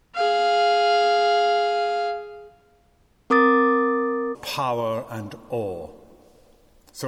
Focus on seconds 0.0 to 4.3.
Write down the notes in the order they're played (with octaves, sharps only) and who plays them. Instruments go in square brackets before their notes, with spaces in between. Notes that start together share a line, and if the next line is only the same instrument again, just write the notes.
[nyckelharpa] G#4 F5
[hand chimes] C4 A#4 D6 D#6 A6